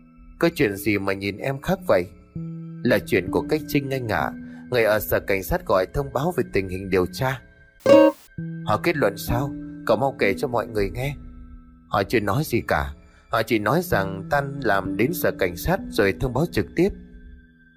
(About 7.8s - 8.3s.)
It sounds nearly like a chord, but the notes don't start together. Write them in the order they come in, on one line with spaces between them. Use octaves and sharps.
C5 C#5 D#4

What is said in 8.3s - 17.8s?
Họ kết luận sao? Cậu mau kể cho mọi người nghe. Họ chưa nói gì cả. Họ chỉ nói rằng Tan làm đến sở cảnh sát Rồi thông báo trực tiếp.